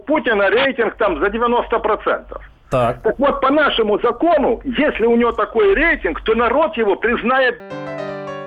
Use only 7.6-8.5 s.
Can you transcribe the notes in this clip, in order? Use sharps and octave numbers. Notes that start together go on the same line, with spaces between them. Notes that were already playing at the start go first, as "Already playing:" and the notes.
Already playing: G3
D3 C5
E5
G3 D#5
D5
C#5